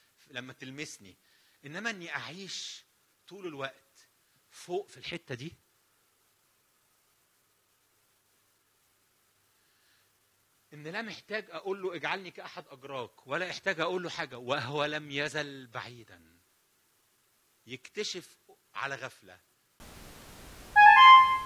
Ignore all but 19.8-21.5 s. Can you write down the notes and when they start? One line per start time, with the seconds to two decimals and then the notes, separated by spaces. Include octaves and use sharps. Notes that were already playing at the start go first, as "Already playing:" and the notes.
20.76 G#5
20.86 A5
20.96 C6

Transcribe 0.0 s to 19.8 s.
لما تلمسني. إنما إني أعيش طول الوقت فوق في الحتة دي. إن لا محتاج أقول له اجعلني كأحد أجراك ولا احتاج أقول له حاجة وهو لم يزل بعيدا. يكتشف على غفلة